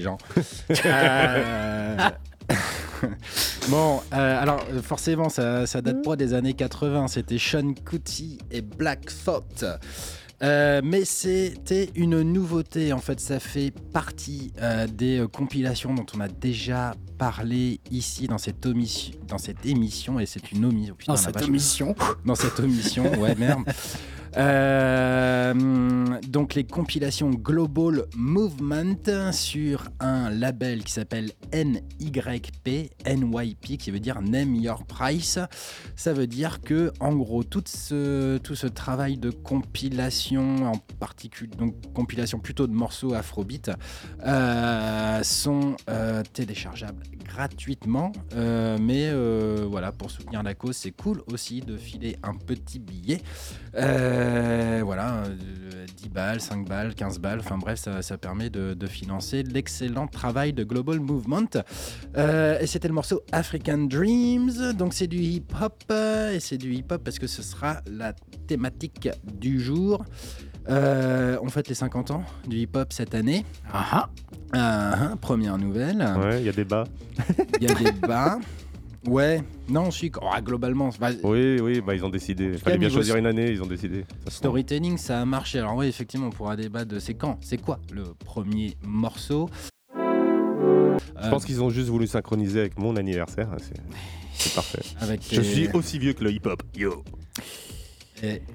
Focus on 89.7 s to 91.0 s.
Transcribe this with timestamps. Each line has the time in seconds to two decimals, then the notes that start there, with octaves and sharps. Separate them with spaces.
89.94 F#3 A3 C4 E4
90.58 D3 G3 C4 F#4